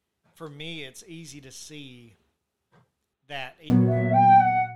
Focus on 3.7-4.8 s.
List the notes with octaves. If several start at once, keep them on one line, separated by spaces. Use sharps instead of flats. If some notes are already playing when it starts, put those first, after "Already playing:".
Already playing: A#2 F#3 B3
E5
G5
F#5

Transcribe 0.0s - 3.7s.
for me, it's easy to see that